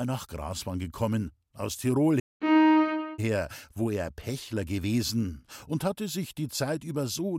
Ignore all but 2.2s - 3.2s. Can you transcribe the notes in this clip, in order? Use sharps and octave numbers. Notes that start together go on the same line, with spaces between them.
D#4